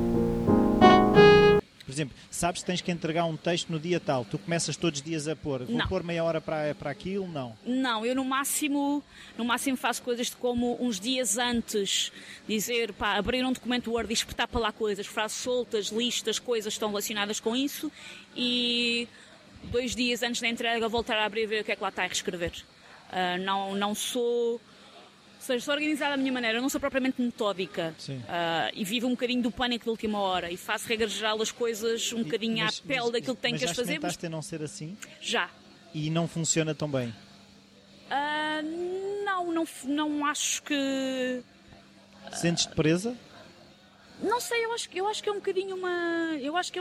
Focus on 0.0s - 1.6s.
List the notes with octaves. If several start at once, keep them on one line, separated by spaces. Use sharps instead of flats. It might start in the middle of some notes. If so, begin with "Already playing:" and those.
Already playing: A#2 F3 A#3
A#2 F3 A#3
A#2 G#3 C4 D#4 G#4
A#2 G#3 C4 D#4 F#4 G#4
F#2 D#3 G#3 G#4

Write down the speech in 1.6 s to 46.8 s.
Por exemplo, sabes que tens que entregar um texto no dia tal, tu começas todos os dias a pôr, vou não. pôr meia hora para, para aquilo? Não. Não, eu no máximo, no máximo faço coisas de como uns dias antes dizer, pá, abrir um documento Word e espetar para lá coisas, frases soltas, listas, coisas que estão relacionadas com isso e dois dias antes da entrega voltar a abrir e ver o que é que lá está a reescrever. Uh, não, não sou seja, sou organizada da minha maneira, eu não sou propriamente metódica uh, e vivo um bocadinho do pânico de última hora e faço regra geral as coisas um bocadinho mas, à pele mas, daquilo que tenho que as fazer. Já a não ser assim? Já. E não funciona tão bem? Uh, não, não, não acho que... Sentes-te presa? Não sei, eu acho, eu acho que é um bocadinho uma, eu acho que é